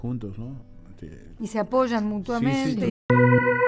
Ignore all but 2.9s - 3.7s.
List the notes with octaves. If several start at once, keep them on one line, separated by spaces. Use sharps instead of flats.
B2 B4